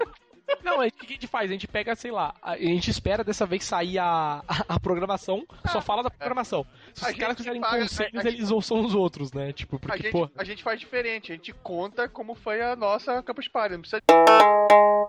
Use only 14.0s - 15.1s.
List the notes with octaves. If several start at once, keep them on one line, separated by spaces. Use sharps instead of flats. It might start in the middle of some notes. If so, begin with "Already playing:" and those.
E3
A3
G#3
G#3